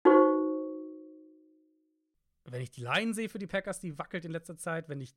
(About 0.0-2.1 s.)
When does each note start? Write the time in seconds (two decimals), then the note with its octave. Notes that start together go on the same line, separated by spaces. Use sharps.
0.05 D#4 F#4 B4 C5 C#6